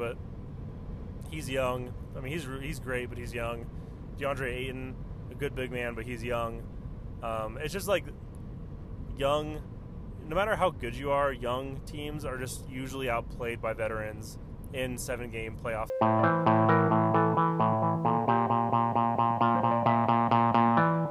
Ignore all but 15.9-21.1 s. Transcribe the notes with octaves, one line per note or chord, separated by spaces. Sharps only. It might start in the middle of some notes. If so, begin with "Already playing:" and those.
Already playing: C5
A2
D5
E3 C5
A2
E3 A#4
A2
E3 A4
E3
A2
E3
A#2 A4
A#2 G4
A#2
A#2
A#2
A#2
A#2 F4
C5
A#2
D5
A#2 E5
A#2
A#2
A#2
E3 D5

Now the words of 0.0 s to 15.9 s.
but he's young. I mean, he's he's great, but he's young. DeAndre Ayton, a good big man, but he's young. Um, it's just like young no matter how good you are, young teams are just usually outplayed by veterans in seven game playoff